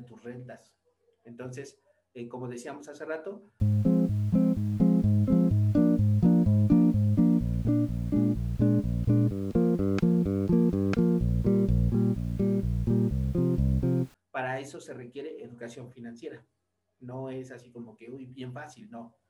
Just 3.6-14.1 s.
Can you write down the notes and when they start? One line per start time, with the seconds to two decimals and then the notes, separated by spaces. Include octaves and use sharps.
3.61 G#2
3.85 F3 G#3 C4
4.09 G#2
4.32 F3 G#3 C4
4.56 G#2
4.80 F3 G#3 C4
5.04 G#2
5.28 F3 G#3 C4
5.51 G#2
5.75 F3 A#3 D4
5.99 G#2
6.22 F3 A#3 D4
6.46 G#2
6.70 F3 A#3 D4
6.94 G#2
7.17 F3 A#3 D4
7.41 A#1
7.65 A#2 G#3 D4
7.89 A#1
8.12 A#2 G#3 D4
8.35 A#1
8.59 A#2 G#3 D4
8.84 A#1
9.07 A#2 G#3 D4
9.31 G2
9.55 F3 A#3
9.79 G2
10.02 F3 A#3
10.26 G2
10.49 F3 A#3
10.73 G2
10.97 F3 A#3
11.21 A#1
11.44 A#2 G3
11.68 A#1
11.92 A#2 G3
12.16 A#1
12.39 A#2 G3
12.63 A#1
12.87 A#2 G3
13.11 C2
13.35 C3 F3
13.58 C2
13.83 C3 F3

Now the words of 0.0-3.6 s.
tus rentas. Entonces, eh, como decíamos hace rato,